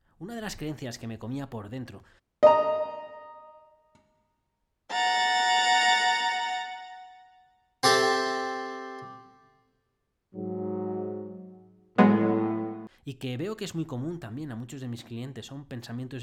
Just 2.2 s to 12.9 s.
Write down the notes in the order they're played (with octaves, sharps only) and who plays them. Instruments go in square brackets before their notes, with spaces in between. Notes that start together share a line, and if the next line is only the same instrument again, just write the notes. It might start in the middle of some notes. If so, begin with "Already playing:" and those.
[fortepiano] D#5 A#5
[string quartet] F#5 A#5 A6
[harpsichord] C4 G4 A4 E5
[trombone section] G#2 F#3
[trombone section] A2 [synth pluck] F#3 G#3 B3